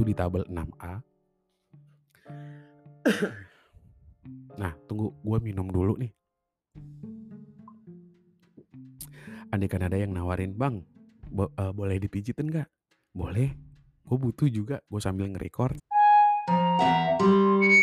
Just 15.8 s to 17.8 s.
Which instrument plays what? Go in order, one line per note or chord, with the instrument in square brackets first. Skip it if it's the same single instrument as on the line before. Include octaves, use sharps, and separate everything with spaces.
[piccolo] G#5
[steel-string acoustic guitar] F3 [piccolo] A#5
[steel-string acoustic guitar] E2 E5 F#5
[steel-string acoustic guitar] G3 [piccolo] C6
[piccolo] C#7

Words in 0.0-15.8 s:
di tabel 6A. nah, tunggu gue minum dulu nih. Andai kan ada yang nawarin, bang, bo uh, boleh dipijitin nggak? Boleh. Gue butuh juga, gue sambil nge-record,